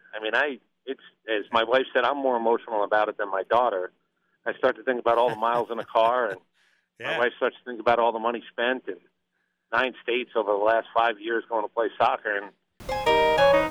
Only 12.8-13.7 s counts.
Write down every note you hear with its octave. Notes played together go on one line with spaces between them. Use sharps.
C5 G#5
G3 D#4 A#4
E3 C5 C#5 G#5 A#5
D#4